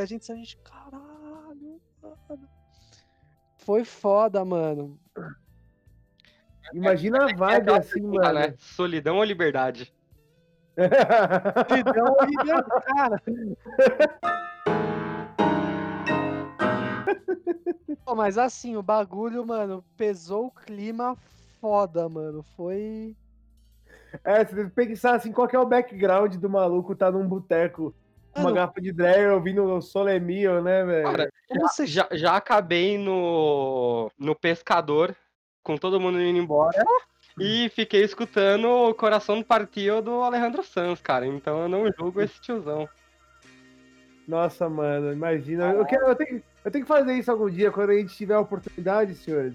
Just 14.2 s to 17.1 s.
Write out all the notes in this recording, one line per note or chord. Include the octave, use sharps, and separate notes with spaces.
F5 D#6 E6 A6
D#2 A2 E3 G#3 A3
D2 G2 E3 D#4 G#4 A#5
F#1 C#3 D#4 A#5 A#6 E7
C2 G#2 B2 D#5 E6 G6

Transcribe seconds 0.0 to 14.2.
A gente, a gente, caralho, mano. Foi foda, mano. Imagina a vibe aquela assim, mano. né? Solidão ou liberdade? Pidão e cara.